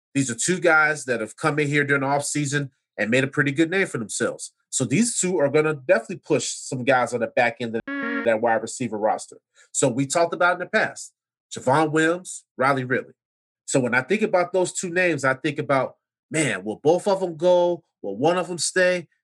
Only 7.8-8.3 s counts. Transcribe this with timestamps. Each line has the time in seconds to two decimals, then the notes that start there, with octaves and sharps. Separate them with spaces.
7.88 C#4
8.02 A#3